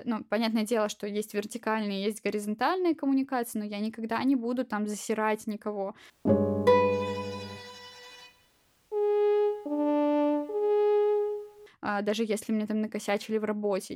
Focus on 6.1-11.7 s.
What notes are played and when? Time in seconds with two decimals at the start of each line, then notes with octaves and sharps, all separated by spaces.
6.25 G2 G#3 C#5
6.67 B4
8.93 G#4
9.66 D4
10.50 G#4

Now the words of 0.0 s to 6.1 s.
Ну, понятное дело, что есть вертикальные, есть горизонтальные коммуникации, но я никогда не буду там засирать никого,